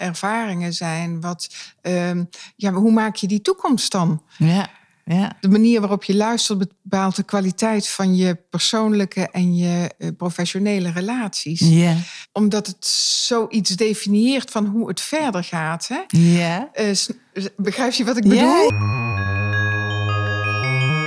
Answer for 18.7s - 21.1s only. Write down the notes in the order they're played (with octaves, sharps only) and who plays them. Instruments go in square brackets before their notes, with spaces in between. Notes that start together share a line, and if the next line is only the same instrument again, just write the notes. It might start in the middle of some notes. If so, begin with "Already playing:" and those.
Already playing: [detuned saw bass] G#2 [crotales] D#7
[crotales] C#6
[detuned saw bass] C3
[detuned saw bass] A#2 [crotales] C#6
[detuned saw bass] G2
[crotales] G#6
[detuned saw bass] G2
[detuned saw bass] G#2 [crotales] D#7
[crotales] G#6
D#7
G7
D#6
G#6
D#7
[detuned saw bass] C3 [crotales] C#7
[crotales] G7
[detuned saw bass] D#3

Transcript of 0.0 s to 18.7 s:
ervaringen zijn, wat, ja, hoe maak je die toekomst dan? Ja. Ja. De manier waarop je luistert bepaalt de kwaliteit van je persoonlijke en je eh, professionele relaties. Ja. Omdat het zoiets definieert van hoe het verder gaat. Hè? Ja. Uh, begrijp je wat ik bedoel?